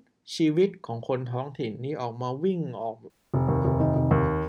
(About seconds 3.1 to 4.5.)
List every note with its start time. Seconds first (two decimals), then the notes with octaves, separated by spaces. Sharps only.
3.34 F1
3.48 D#2
3.64 F1
3.80 D#3
3.96 F1
4.11 D#2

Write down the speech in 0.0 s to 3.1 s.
ชีวิตของคนท้องถิ่นนี่ออกมาวิ่งออก